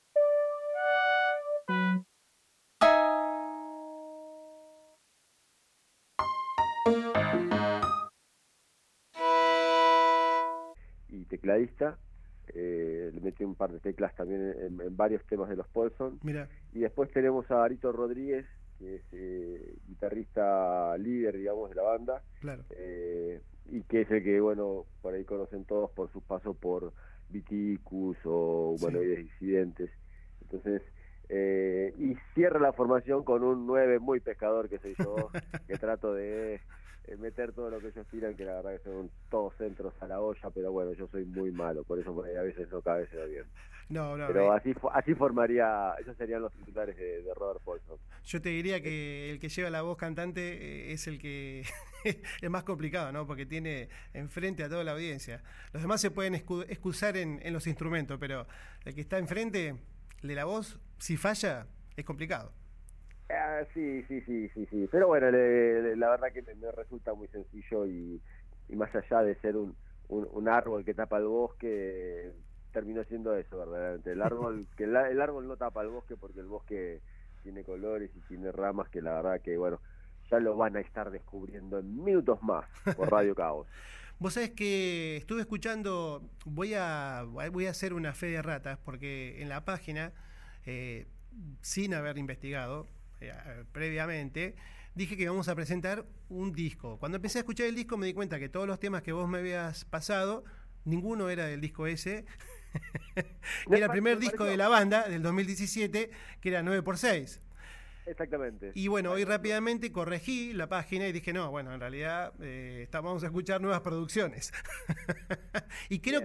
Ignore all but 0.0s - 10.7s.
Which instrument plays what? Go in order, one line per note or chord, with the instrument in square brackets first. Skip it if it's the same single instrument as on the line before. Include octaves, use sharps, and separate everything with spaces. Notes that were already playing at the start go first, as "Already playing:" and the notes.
[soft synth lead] D5
[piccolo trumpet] F#5
[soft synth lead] F#3 [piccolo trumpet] B4
[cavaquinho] D#4 E5 G#5 D#6
[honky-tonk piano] C6
A#5
A#3
G#1
F3
G#2
D#6
[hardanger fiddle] E4 B4